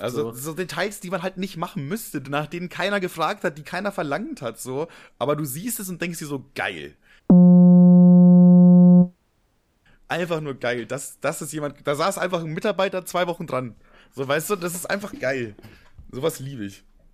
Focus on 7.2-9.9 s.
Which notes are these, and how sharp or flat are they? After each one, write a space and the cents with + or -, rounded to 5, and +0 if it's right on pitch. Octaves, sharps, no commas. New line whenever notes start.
F3 +35